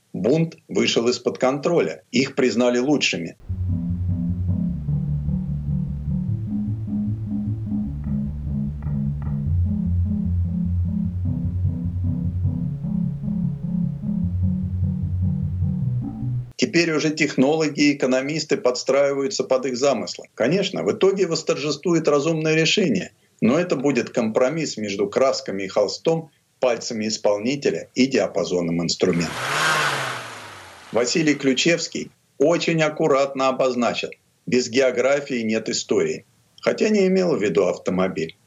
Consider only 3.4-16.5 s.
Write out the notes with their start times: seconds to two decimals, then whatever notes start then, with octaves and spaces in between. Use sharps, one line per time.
3.49 F#2
3.69 F3 G#3 B3
3.89 F#2
4.08 F3 G#3 B3
4.29 F#2
4.48 F3 G#3 B3
4.68 D2
4.88 D3 F#3
5.08 D2
5.28 D3 F#3
5.48 D2
5.68 D3 F#3
5.87 D2
6.07 D3 F#3
6.28 A2
6.47 G#3 C#4
6.67 A2
6.87 G#3 C#4
7.07 A2
7.26 G#3 C#4
7.47 A2
7.66 G#3 C#4
7.86 D2
8.06 D3 G#3
8.26 D2
8.46 D3 G#3
8.66 D2
8.86 D3 G#3
9.05 D2
9.26 D3 G#3
9.45 F2
9.65 F3 G#3
9.85 F2
10.05 F3 G#3
10.25 F2
10.45 F3 G#3
10.65 F2
10.85 F3 G#3
11.04 F#2
11.25 C#3 F3 B3
11.44 F#2
11.64 C#3 F3 B3
11.84 F#2
12.04 C#3 F3 B3
12.24 F#2
12.44 C#3 F3 B3
12.63 C#3
12.83 F3 G#3
13.04 C#3
13.23 F3 G#3
13.43 C#3
13.63 F3 G#3
13.83 C#3
14.02 F3 G#3
14.23 F#2
14.43 D3 F#3
14.62 F#2
14.82 D3 F#3
15.02 F#2
15.22 D3 F#3
15.42 F#2
15.62 D3 F#3
15.82 B2
16.02 A3 C#4
16.22 B2